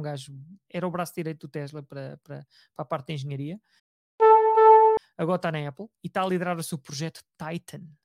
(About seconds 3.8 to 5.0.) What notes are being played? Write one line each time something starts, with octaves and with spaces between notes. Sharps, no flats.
A4
A4